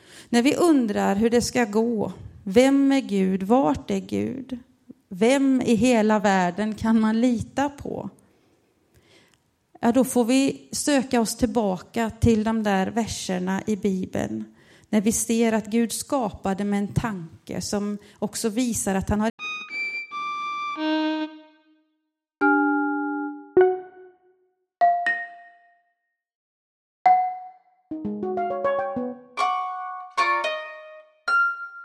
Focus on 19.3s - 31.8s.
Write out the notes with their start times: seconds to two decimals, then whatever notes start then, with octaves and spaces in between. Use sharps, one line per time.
19.41 D#6
19.71 D7
20.12 D6
20.78 D#4
22.41 D4 G4 G#5 F6
23.57 F#4 F#5
24.81 F5
25.06 A#6
27.06 F#5
27.91 D#4
28.05 G#3
28.23 F#4
28.37 F5
28.50 C#5
28.65 C#5
28.79 G5
28.96 B3
29.37 F#5 C#6 D6
30.18 F4 D5 A#5 C#6
30.44 D#5
31.28 F6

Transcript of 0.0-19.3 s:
när vi undrar hur det ska gå, vem är Gud, vart är Gud, vem i hela världen kan man lita på? Ja, då får vi söka oss tillbaka till de där verserna i Bibeln. När vi ser att Gud skapade med en tanke som också visar att han har